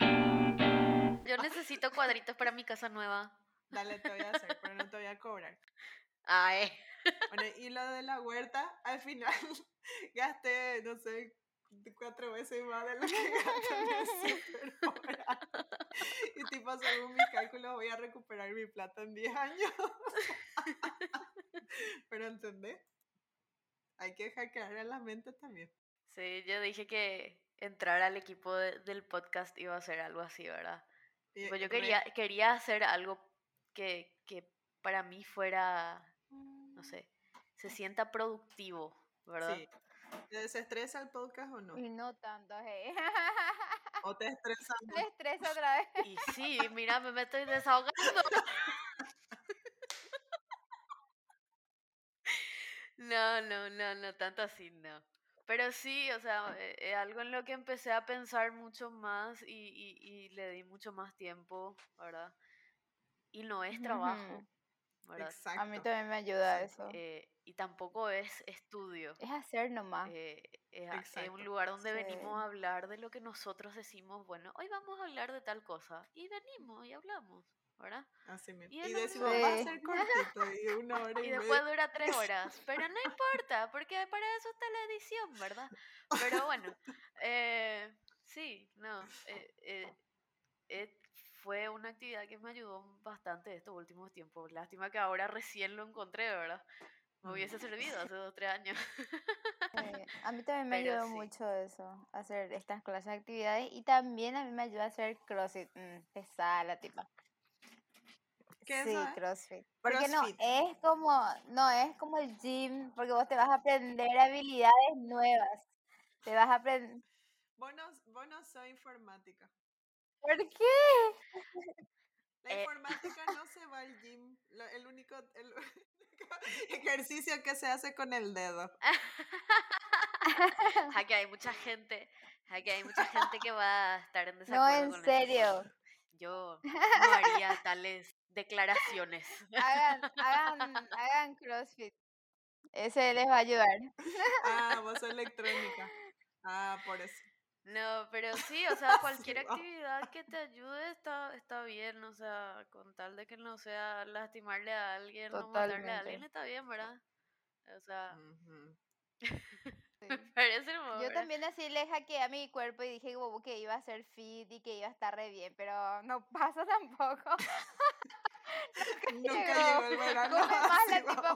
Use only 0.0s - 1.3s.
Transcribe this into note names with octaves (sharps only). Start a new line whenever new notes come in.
B2 A#3 D4 G4
B2 A#3 D4 G4